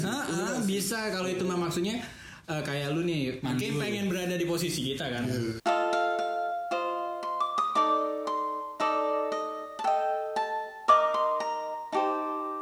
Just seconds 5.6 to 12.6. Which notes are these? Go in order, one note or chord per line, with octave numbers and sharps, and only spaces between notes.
F4 A4 D#5 F5
F5
F5
F4 C5 D#5
C6
D6
D#6
D#4 A4 D5 D6
C6
D#4 A4 D5 D#5
D#5
A5
A4 D#5 G5
A5
D#4 A#4 D#5 D6
C6
A#5
D#4 G4 C5 A5